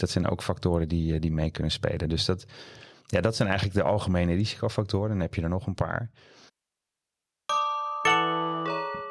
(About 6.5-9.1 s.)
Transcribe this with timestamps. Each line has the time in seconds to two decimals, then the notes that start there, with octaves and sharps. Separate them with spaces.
7.49 D5 A5 D6 D#6
8.05 E3 A4 F#5 D6 F#7
8.66 G#4 C#5 A#5